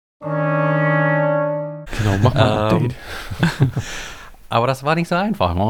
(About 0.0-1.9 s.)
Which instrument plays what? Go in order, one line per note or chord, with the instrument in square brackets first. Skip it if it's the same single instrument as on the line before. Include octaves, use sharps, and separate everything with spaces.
[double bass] D#3 [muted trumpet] C#4 [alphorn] D4